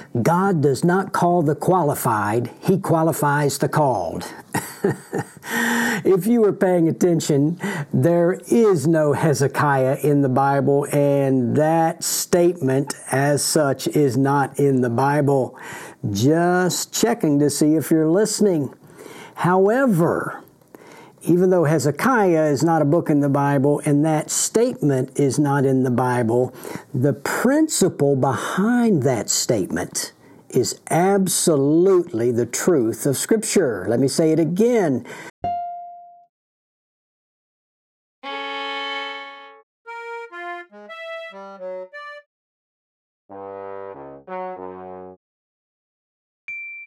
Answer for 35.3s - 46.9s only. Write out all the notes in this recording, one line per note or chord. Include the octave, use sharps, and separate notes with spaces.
F5
C#4 A4
A#4
F4
G#3
E5
G3
F#3
D5
G2
C#2
F#3
F#2
D7